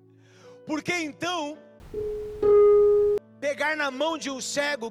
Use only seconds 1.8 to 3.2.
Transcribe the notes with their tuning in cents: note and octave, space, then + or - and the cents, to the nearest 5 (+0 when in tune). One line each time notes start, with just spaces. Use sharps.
G#4 +30
G#4 -10